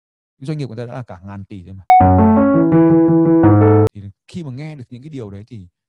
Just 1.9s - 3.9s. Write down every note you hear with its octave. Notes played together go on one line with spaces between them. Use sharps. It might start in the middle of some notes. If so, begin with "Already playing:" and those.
Already playing: F#5
F#2
A3
C#4
E3
E3
E3
E3
E3
G#2
A4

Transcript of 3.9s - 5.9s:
Thì khi mà nghe được những cái điều đấy thì